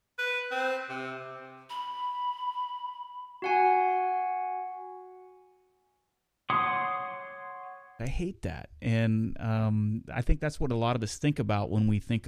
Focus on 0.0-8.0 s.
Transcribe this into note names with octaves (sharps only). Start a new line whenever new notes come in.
B4
C4
C3
B5
F#4 F#5 G#5
C#5 F#5 C6 D6 D#6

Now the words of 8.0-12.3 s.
I hate that. And um, I think that's what a lot of us think about when we think